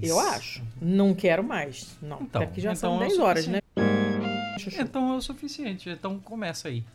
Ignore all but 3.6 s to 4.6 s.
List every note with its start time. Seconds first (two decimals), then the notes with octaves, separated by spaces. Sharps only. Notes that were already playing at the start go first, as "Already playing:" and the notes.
3.77 G#2 G3 A#3 G#6
4.18 F5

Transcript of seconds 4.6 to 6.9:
Chuchu? Então é o suficiente. Então começa aí.